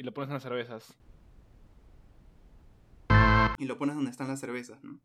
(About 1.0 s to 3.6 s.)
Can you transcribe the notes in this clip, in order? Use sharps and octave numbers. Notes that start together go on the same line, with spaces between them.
G#1 A2 C5 A6